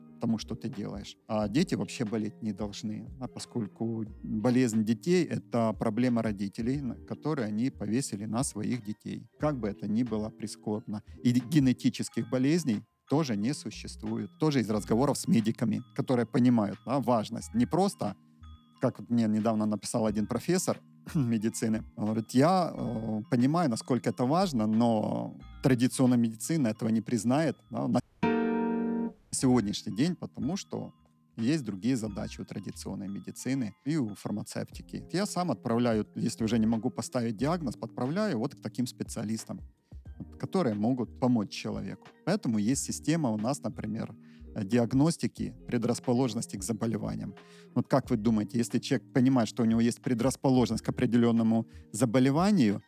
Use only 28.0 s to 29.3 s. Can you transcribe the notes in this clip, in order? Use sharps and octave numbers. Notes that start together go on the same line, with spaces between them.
F#3 G3 A#3 D#4 A4